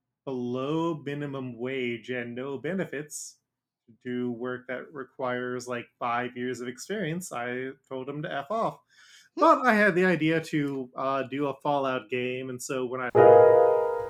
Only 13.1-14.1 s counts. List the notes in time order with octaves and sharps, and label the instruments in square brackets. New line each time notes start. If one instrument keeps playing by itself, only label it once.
[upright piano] G#4 A#4 B4 D#5 F5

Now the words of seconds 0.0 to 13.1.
below minimum wage and no benefits do work that requires like five years of experience, I told him to F off. But I had the idea to uh, do a Fallout game, and so when I